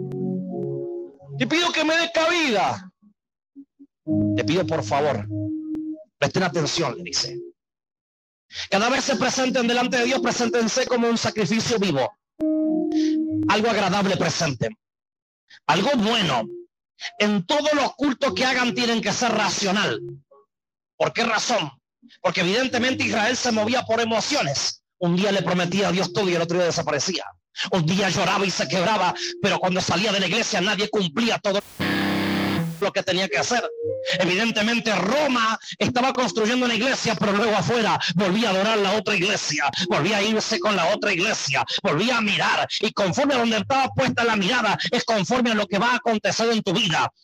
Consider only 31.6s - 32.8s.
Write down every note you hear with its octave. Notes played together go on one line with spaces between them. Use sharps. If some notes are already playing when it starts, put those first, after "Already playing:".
G2 E3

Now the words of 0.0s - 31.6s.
Le pido que me dé cabida. Le pido por favor, presten atención, le dice. Cada vez se presenten delante de Dios, preséntense como un sacrificio vivo. Algo agradable presenten. Algo bueno. En todos los cultos que hagan tienen que ser racional. ¿Por qué razón? Porque evidentemente Israel se movía por emociones. Un día le prometía a Dios todo y el otro día desaparecía. Un día lloraba y se quebraba, pero cuando salía de la iglesia nadie cumplía todo